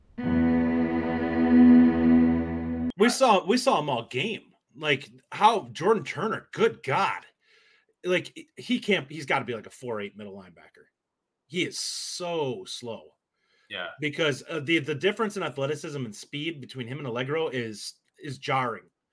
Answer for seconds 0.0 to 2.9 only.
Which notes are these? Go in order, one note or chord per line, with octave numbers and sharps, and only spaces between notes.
E2 B3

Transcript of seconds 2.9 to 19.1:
we guys. saw we saw them all game. Like how Jordan Turner, good God, like he can't. He's got to be like a four eight middle linebacker. He is so slow yeah, because uh, the the difference in athleticism and speed between him and Alliegro is is jarring